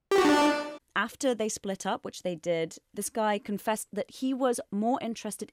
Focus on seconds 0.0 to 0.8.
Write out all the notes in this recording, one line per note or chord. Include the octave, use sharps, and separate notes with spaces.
G4
F#4
D4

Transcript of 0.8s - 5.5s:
after they split up, which they did, this guy confessed that he was more interested